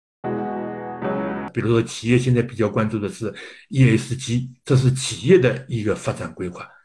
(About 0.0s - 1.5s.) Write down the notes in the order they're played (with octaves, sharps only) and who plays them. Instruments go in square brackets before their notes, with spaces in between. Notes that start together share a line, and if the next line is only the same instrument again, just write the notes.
[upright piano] E2 B2 G#3 F#4
C#2 C#3 F#3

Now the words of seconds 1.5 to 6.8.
比如说，企业现在比较关注的是 ESG，这是企业的一个发展规划。